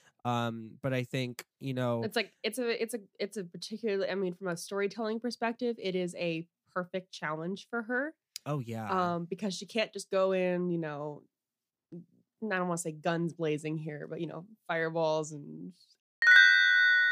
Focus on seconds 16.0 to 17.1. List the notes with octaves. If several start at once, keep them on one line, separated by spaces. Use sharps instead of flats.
F#6 G6 A#6 B6